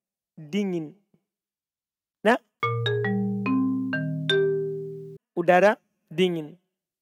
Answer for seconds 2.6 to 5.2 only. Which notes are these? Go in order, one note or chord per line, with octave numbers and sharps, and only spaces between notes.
A#2
G#4
G3
C4
D#3
G4